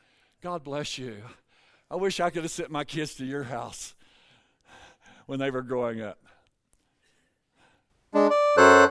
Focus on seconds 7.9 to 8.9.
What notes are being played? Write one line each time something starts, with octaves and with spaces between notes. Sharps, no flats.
G#3 D4
D5
F#2 F#3 A4 C5 C#5 F#6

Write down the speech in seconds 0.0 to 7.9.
God bless you. I wish I could have sent my kids to your house when they were growing up.